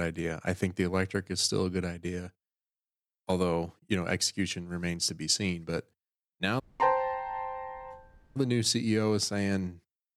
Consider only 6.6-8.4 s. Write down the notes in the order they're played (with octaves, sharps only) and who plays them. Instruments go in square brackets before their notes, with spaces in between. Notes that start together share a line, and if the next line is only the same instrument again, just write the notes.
[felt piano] C5 G5 A5 A#5 C6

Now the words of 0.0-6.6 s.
idea. I think the electric is still a good idea, although, you know, execution remains to be seen. But now